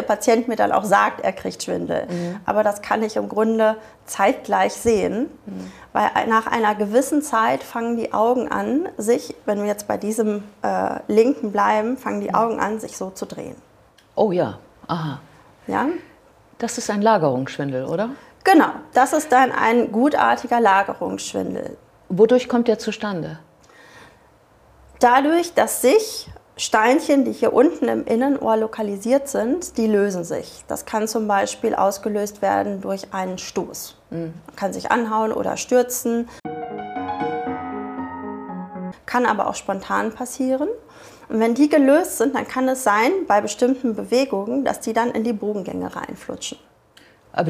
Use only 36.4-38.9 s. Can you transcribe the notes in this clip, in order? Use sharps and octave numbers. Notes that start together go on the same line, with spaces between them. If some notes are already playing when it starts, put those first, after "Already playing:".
D#3 F#5
F5
G#3
F#5
F#2 F#5
G#5
D#3 F#5
F2
G#3
F2 A#5
G#3
F#3 G#5
F#3